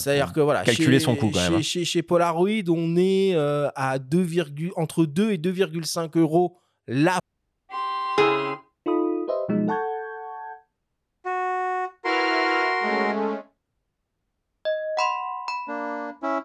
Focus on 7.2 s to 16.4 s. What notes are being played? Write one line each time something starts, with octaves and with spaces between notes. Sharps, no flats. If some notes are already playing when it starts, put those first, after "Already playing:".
G4 C6
C#3 C4 E4 G#4
D#4 F4 A4 B5 D#6
G4 B4 C5 D#5 E5
B2 F3 F#3 G#3 D#4
A4 F#5 A5 C#6 G6 G#6
F#4
E4 F#4 A#4 B4 C6 F6
G#3 A3 C#4
D#5
F#5 B5 C6
B5
A#3 D4
C#4 E4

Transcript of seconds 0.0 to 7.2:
c'est-à-dire que voilà, Calculer son coût, quand même, Chez, hein. chez- chez Polaroid, on est euh, à 2, virgule- entre 2 et 2,5 euros la